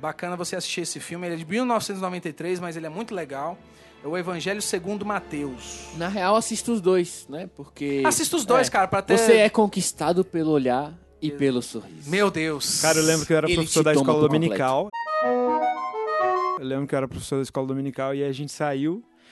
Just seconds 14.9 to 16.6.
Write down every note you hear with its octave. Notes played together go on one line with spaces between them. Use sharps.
A#5
D#5
B3
D#4
F#5
C6
A4
D#5
F#4
C6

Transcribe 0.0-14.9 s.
bacana você assistir esse filme. Ele é de 1993, mas ele é muito legal. É o Evangelho segundo Mateus. Na real, assista os dois, né? Porque. Assista os dois, é, cara, pra ter. Você é conquistado pelo olhar E pelo sorriso. Meu Deus. Cara, eu lembro que eu era Ele professor da escola dominical.